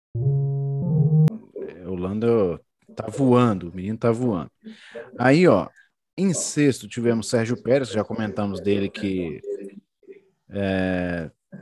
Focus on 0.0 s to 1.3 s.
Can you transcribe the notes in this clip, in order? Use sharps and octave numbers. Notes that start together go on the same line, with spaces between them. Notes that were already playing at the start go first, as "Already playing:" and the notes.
A#2
C#3
F3
D#3
C#3
D#3